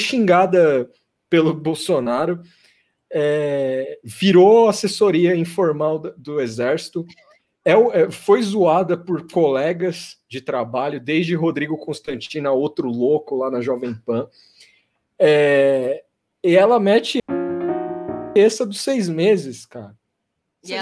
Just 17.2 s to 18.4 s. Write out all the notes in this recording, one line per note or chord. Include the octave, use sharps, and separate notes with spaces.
F3 C#4 F4
F3
F4
F3 D#4 F#4
F3
A#1 D#4 F#4